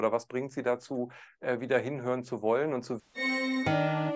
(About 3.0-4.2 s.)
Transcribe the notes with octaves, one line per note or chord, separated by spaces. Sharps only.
C4 A#6 C#7
D#3 D4